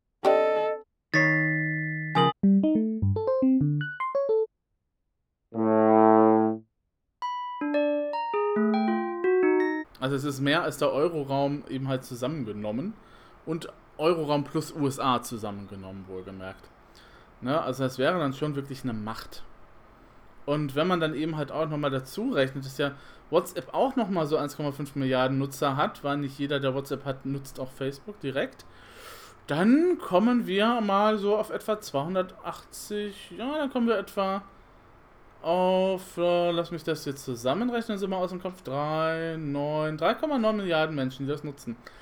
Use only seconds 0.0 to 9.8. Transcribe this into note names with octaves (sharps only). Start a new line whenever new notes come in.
C4 D4 G4 A4 D#5
D#3 C#5 A6 B6 C7
C#3 F3 A#4 G#5 D#6 F#7
G3
D#4
A3
G2
A4
C5
C4
D3
F#6
C6
C#5
A4
A2
B5
D4
D5
A#5
G#4
A3
G5
F4
F#4
D#4
A#6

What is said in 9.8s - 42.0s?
also es ist mehr als der Euroraum eben halt zusammengenommen. Und Euroraum plus USA zusammengenommen, wohlgemerkt. Ne? Also das wäre dann schon wirklich eine Macht. Und wenn man dann eben halt auch nochmal dazu rechnet, dass ja WhatsApp auch nochmal so 1,5 Milliarden Nutzer hat, weil nicht jeder, der WhatsApp hat, nutzt auch Facebook direkt, dann kommen wir mal so auf etwa 280, ja, dann kommen wir etwa auf, äh, lass mich das jetzt zusammenrechnen, sind wir aus dem Kopf, 3, 9, 3,9 Milliarden Menschen, die das nutzen.